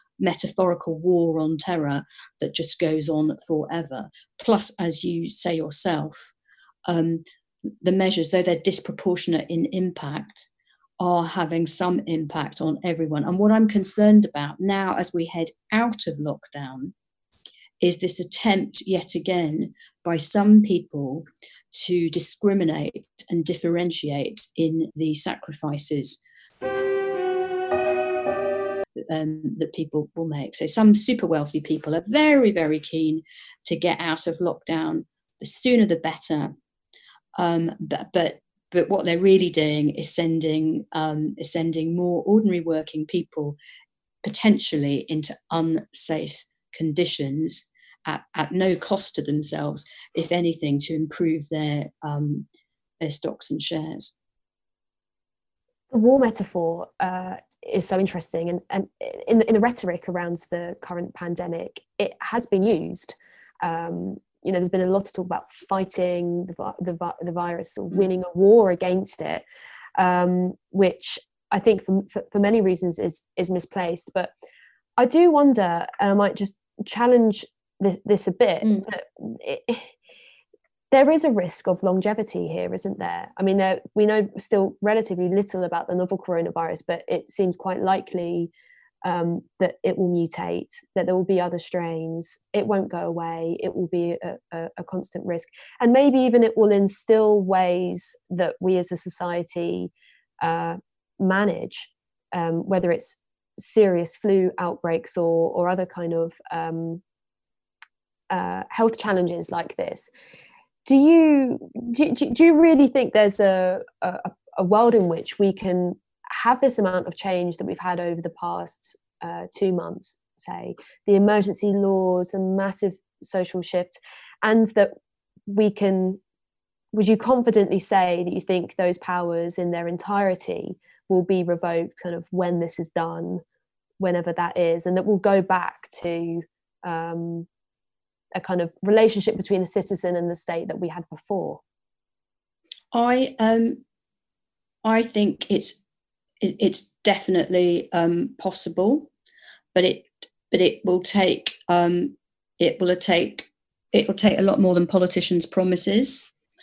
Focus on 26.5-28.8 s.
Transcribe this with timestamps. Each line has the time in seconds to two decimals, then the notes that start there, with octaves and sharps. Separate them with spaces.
26.62 G4 C5
27.17 F#4
27.71 D#5
28.26 G4 D5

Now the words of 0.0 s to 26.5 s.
metaphorical war on terror that just goes on forever. Plus, as you say yourself, um, the measures, though they're disproportionate in impact, are having some impact on everyone. And what I'm concerned about now, as we head out of lockdown, is this attempt yet again by some people to discriminate and differentiate in the sacrifices